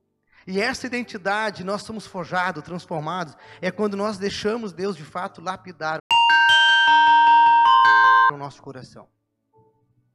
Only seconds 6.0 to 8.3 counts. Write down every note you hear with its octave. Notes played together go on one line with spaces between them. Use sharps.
A#5 F7
G6
G6 G7
G6
A#5
A#5
A#5
A#5
C6
G6
C6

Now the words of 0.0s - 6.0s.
E essa identidade, nós somos forjados, transformados, é quando nós deixamos Deus de fato lapidar